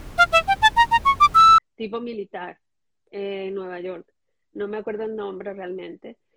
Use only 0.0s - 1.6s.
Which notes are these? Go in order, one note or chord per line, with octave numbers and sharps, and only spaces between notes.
F5
E5
G5
A5
A#5
A#5
C#6
D6
E6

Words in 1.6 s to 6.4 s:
tipo militar en Nueva York. No me acuerdo el nombre realmente